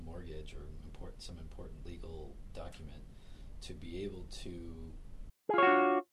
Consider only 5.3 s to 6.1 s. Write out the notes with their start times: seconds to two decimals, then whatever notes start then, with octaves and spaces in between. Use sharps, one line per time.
5.49 G#4
5.54 F4
5.58 C#5
5.63 F#4
5.67 D4